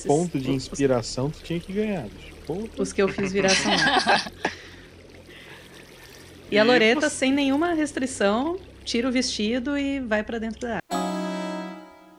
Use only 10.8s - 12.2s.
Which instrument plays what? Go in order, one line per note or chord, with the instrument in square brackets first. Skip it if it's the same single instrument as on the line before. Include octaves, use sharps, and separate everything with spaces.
[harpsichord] F#3 C#4 [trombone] D#4 [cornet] E4 [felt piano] F5 D#6